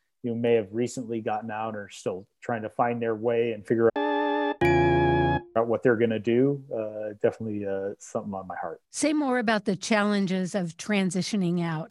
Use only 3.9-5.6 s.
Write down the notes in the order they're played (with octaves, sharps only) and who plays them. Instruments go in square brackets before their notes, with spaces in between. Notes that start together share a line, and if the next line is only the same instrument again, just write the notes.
[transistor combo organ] D4 G#4 A5
[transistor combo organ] E2 C#3 G#5 [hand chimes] F4 D7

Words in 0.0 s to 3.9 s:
you may have recently gotten out or still trying to find their way and figure